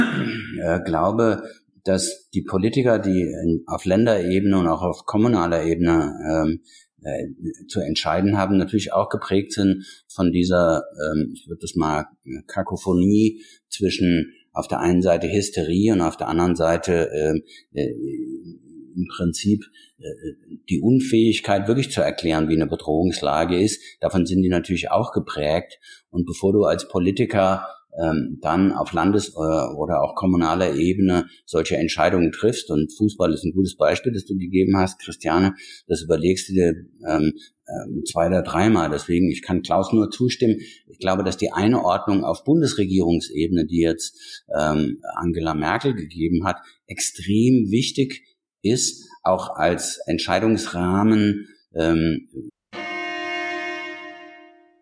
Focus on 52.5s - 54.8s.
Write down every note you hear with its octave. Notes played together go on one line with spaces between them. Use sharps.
D#4 F4